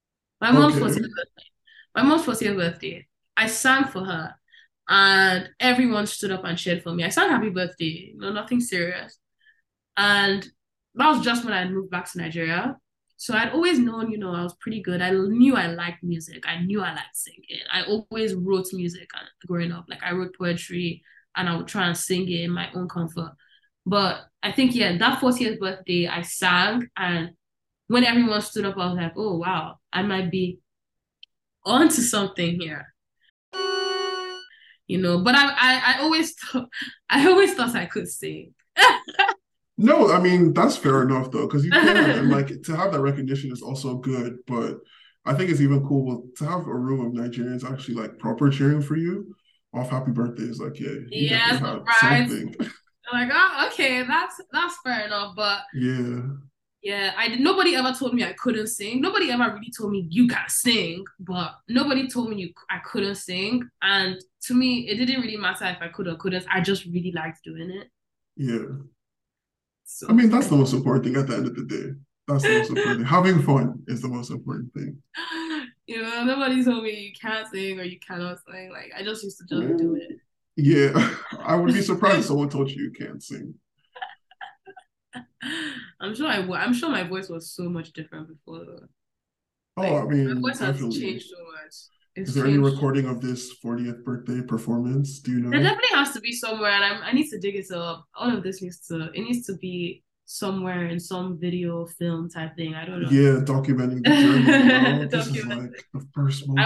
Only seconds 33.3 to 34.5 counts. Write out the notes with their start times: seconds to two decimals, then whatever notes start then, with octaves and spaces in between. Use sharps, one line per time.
33.55 F#4 G4 F#6